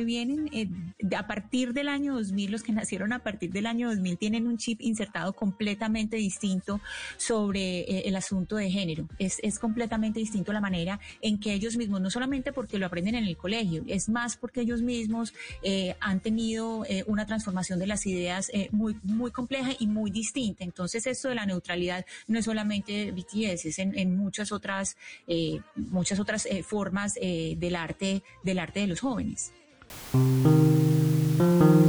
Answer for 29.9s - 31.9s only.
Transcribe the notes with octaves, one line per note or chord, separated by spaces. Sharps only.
C3
D#3
F3
D#3